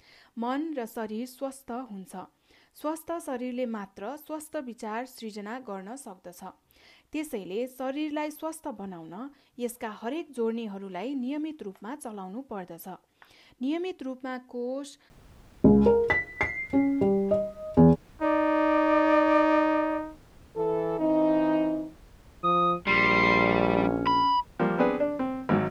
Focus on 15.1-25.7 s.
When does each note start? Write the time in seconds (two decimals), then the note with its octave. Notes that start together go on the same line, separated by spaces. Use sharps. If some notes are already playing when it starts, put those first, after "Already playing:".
15.64 C#2
15.86 A#4
16.10 B6
16.41 C7
16.73 C#4
17.01 G3
17.31 D#5
17.77 E2
18.22 D#4 D5
20.56 E3 A4
20.99 E3 C4 D#4
22.44 F3 D#6
22.87 A#1 G3 C6
23.75 C#4
24.07 B5
24.60 F3 G3 A#3
24.78 B3 C4 D4 G#4 B4
25.00 D4
25.19 C4
25.49 G#1 G#2 F#3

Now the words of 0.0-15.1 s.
मन र शरीर स्वस्थ हुन्छ। स्वस्थ शरीरले मात्र स्वस्थ विचार सृजना गर्न सक्दछ। त्यसैले शरीरलाई स्वस्थ बनाउन यसका हरेक जोड्नेहरूलाई नियमित रूपमा चलाउनु पर्दछ। नियमित रूपमा कोष